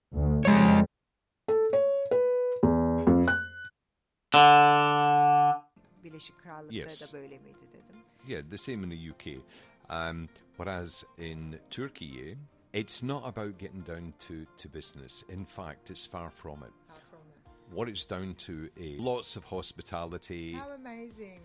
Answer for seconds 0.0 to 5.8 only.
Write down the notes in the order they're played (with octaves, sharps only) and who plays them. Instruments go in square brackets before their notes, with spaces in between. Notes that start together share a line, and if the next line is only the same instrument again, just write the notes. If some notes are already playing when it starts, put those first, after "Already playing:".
[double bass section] D2
[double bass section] F2 G3 [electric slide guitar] G#3 C#5
[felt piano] A4
C#5
B4
E2
F2
F#6
[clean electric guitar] D3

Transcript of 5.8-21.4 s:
Birleşik Krallık'ta Yes. da böyle miydi dedim. Yeah, the same in the UK. Um, whereas in Turkey, it's not about getting down to, to business. In fact, it's far from it. What it's down to is lots of hospitality How amazing.